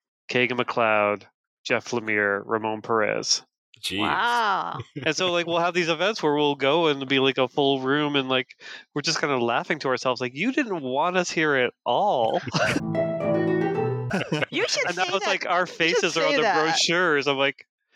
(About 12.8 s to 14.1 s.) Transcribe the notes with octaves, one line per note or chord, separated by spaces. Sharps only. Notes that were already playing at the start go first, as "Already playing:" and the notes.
Already playing: A2 E3
E5
A2 E3 D5
F#4
F#4
G4
B2 A4